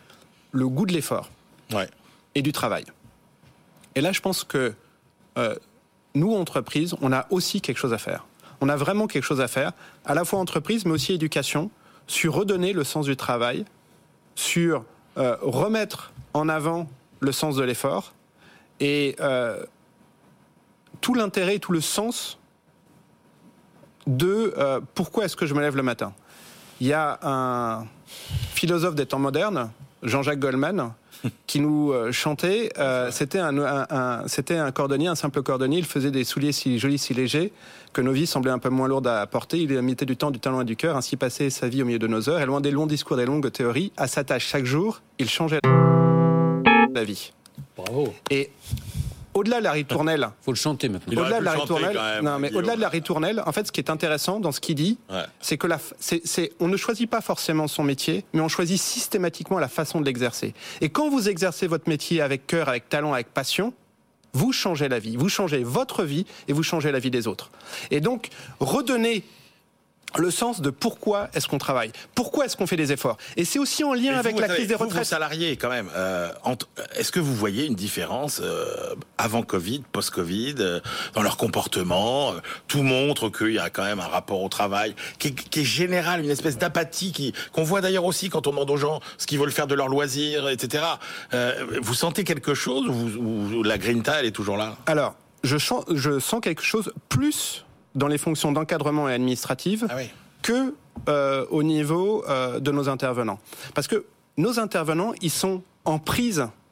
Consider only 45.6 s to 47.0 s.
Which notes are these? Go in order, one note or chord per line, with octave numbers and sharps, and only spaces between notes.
C3 E3
A#3 A4 G#5